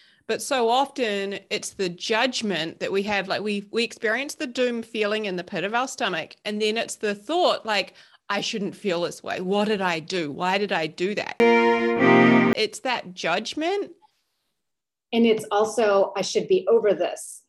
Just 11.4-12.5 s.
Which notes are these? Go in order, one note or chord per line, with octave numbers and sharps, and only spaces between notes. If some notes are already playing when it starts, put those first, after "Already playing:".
Already playing: A#3 F4 A#4
C3 F3 A#3 D#4 G4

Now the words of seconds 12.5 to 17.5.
It's that judgment and it's also i should be over this.